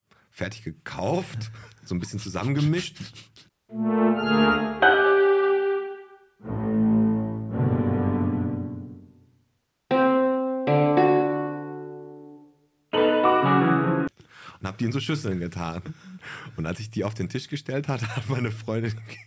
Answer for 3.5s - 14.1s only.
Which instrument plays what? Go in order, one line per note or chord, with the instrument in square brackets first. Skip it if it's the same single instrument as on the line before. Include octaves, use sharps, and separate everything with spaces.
[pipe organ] A#2 A3
D2 A3 A#3 G#4 F6
[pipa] C#4 D#5 F#5 [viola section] G4 [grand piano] G#5 F#6 G6
[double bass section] A1 A2
F#1 G2 B2 D3
[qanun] C4
D3
F#4
[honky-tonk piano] B3 A4 F#7 [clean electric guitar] D#4 B4
[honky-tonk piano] F#4 D6
[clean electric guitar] C#3 F#3 G#4
C#3 E3
[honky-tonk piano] F3